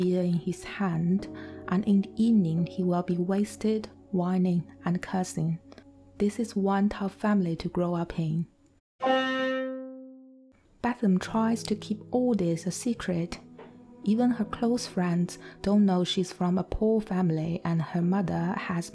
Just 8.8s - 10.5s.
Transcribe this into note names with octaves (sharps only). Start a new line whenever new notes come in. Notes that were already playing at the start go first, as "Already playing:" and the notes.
C4 C5 G5 C6